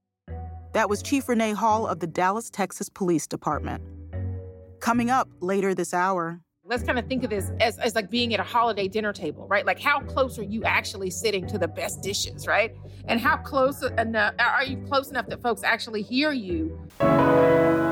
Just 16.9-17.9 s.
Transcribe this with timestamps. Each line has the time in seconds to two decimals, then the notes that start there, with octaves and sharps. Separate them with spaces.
17.00 F#2 C#3 E3 C#5 E5
17.19 B4 D#5
17.37 E4
17.56 E4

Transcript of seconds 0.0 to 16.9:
That was Chief Renee Hall of the Dallas, Texas Police Department. Coming up later this hour, let's kind of think of this as, as like being at a holiday dinner table, right? Like how close are you actually sitting to the best dishes, right? And how close enough are you close enough that folks actually hear you